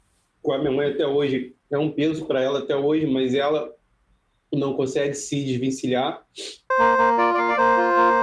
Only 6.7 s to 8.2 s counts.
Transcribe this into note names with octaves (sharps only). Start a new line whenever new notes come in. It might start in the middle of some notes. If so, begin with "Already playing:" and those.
Already playing: C5
A#3
A#3
F4 D5
D5
A#3 F5
D5
A#3 C5
F4
A#3